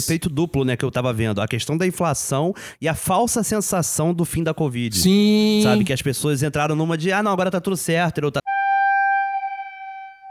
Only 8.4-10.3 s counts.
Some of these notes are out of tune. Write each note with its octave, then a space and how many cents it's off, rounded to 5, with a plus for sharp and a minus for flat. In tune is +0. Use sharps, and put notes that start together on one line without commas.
G5 +10
G5 -20